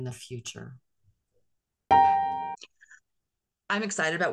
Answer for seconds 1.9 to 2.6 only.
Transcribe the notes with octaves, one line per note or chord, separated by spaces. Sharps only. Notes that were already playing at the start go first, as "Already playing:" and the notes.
G5 A#5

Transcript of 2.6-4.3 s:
I'm excited about